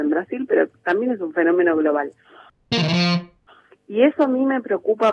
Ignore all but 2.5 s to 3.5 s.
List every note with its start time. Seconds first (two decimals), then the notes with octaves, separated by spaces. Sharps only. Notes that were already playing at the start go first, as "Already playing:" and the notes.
2.72 A#3
2.78 F3
2.83 D#3
2.88 E3
2.93 F3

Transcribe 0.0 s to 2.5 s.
en Brasil, pero también es un fenómeno global.